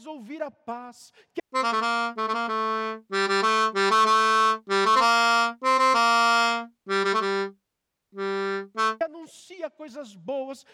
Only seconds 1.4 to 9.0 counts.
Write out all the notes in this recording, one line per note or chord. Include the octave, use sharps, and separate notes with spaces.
C4
A#3
A3
A#3
A3
A3
A#3
A3
G3
G3
A3
G3
A3
A3
G3
A3
C4
A#3
C4
C4
A#3
G3
G3
A3
G3
G3
A3